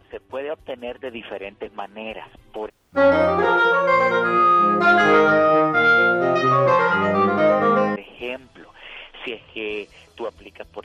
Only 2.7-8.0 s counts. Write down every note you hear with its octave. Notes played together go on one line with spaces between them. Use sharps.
F2 C#4
D#4
F3
G4
G#4
F3 A#4
A#4
F3
C#5
A#2 C5
C5
F3 A#4
G#4
F3
G#2
G#2 F4
G#4
D#3
A#4
D#3 D#5
D#3
A#2 F5
F3
C3 D#5
D#5
C3
C#5
F3 C5
A#4
G2 G#4
D#5
G#2 G4
F4
D#3 D#4
C4
G#2 A#3
C4